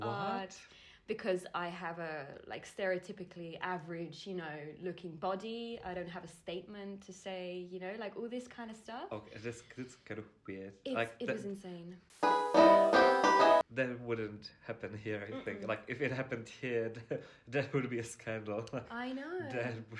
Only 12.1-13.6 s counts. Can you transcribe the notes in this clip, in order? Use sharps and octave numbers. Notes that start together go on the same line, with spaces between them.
G#4 B4
G3 B3 E4 D#5
B3 C4 G4 F5 G5
G4 B4
B3 E4 D#5 E5 G#5